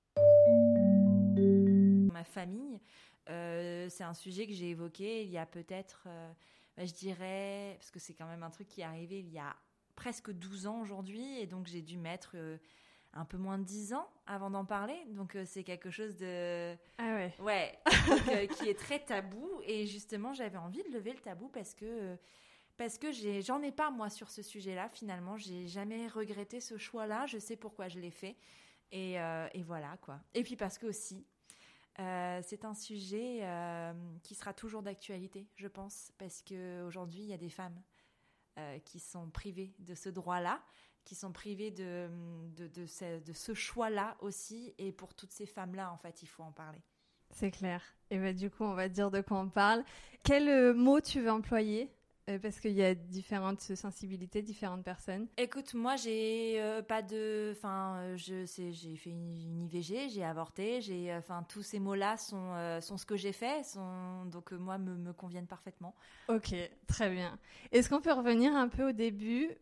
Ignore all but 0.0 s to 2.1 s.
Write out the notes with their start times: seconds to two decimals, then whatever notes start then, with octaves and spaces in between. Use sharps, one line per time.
0.17 G#2 D5
0.46 A#3
0.76 G3
1.06 G#2
1.37 G3 G4
1.67 G3